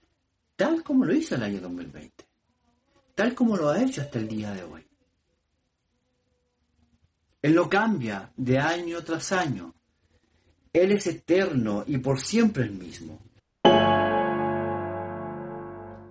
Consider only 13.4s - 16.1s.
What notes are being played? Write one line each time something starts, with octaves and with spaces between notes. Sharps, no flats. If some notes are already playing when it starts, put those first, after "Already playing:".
G1 F3 A3 C#5 G#5 F#7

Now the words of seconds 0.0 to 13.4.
tal como lo hizo el año 2020, tal como lo ha hecho hasta el día de hoy. Él no cambia de año tras año. Él es eterno y por siempre el mismo.